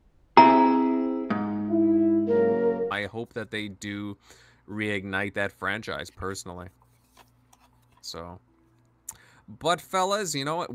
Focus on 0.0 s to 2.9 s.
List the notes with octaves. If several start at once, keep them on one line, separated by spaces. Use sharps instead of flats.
C4 E4 G#4 A#5
G#2
E4
C#3 F#3 A#3 A#4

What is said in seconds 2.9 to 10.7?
I hope that they do reignite that franchise personally. So, but fellas, you know what?